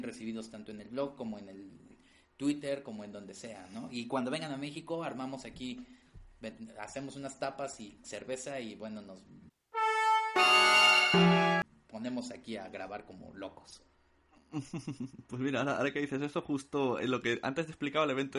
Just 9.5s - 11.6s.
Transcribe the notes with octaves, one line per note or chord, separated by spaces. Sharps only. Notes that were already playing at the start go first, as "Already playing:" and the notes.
A4
G#3 D4 F#4 G#4 F#5 D#6 F6
F3 G4 D5 E5 G#5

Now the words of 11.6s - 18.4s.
ponemos aquí a grabar como locos. Pues mira, ahora, que dices eso, justo en lo que antes te explicaba el evento